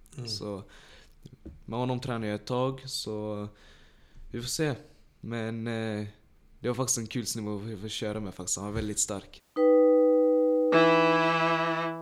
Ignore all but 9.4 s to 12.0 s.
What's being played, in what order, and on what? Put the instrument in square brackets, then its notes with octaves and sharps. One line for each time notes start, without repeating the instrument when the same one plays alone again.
[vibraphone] D#4 B4 G5
[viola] E3 E4